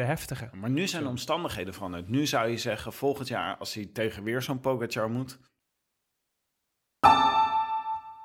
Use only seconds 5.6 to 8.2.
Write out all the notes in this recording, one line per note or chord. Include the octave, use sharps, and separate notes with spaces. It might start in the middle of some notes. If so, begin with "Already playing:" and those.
A5 D6 E6